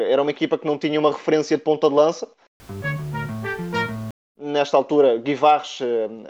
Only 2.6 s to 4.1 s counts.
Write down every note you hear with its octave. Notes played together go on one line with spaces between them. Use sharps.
G2
D2 C#5
D2
A2 A#4
A2
G4 A4
F3
A2 A#4
A2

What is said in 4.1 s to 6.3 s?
Nesta altura, Guivarres eh,